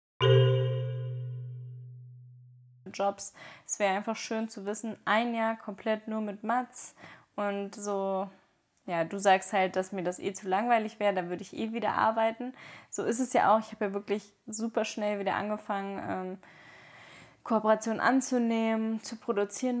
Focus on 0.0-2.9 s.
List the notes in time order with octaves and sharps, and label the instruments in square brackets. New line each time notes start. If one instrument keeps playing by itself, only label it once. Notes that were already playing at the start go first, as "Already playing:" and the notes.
[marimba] B2 G4 A4 C5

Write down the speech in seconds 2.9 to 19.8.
Jobs. Es wäre einfach schön zu wissen, ein Jahr komplett nur mit Mats und so ja, du sagst halt, dass mir das eh zu langweilig wäre, da würde ich eh wieder arbeiten. So ist es ja auch. Ich habe ja wirklich super schnell wieder angefangen, ähm, Kooperation anzunehmen, zu produzieren